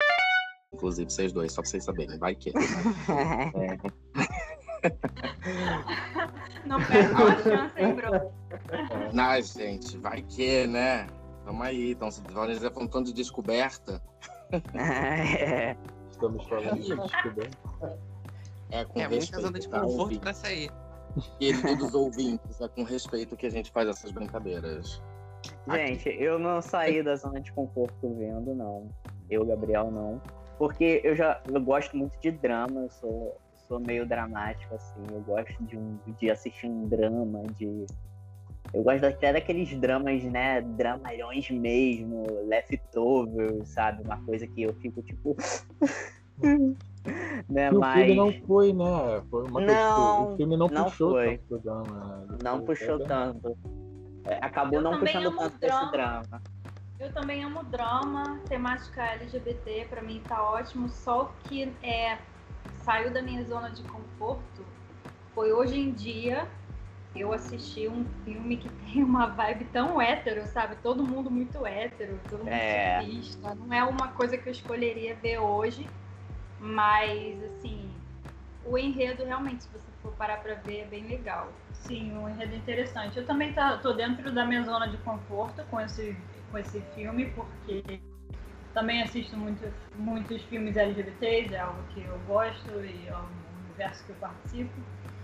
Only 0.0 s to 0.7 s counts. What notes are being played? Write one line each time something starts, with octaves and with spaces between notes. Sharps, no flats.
D5
F5
F#5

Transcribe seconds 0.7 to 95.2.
Inclusive, vocês dois, só pra vocês saberem. Vai que. é. Não perde uma chance, hein, bro? Não, gente, vai que, né? Tamo aí, então, já um tanto de descoberta. é. Estamos falando de descoberta. É, com é muita zona de conforto ouvinte. pra sair. Queridos ouvintes, é com respeito que a gente faz essas brincadeiras. Gente, Aqui. eu não saí da zona de conforto vendo, não. Eu, Gabriel, não. Porque eu já eu gosto muito de drama, eu sou sou meio dramático, assim. Eu gosto de, um, de assistir um drama, de. Eu gosto até daqueles dramas, né? Dramalhões mesmo, leftovers, sabe? Uma coisa que eu fico tipo. né, o mas... filme não foi, né? Foi uma não, O filme não, não puxou foi. tanto drama. Né? Não puxou tanto. É, acabou eu não puxando tanto drama. desse drama. Eu também amo drama, temática LGBT, pra mim tá ótimo, só que é, saiu da minha zona de conforto foi hoje em dia eu assisti um filme que tem uma vibe tão hétero, sabe? Todo mundo muito hétero, todo mundo é. Surfista. Não é uma coisa que eu escolheria ver hoje, mas assim, o enredo realmente, se você for parar pra ver, é bem legal. Sim, o enredo é interessante. Eu também tá, tô dentro da minha zona de conforto com esse, com esse filme, porque também assisto muito, muitos filmes LGBTs, é algo que eu gosto e é um universo que eu participo.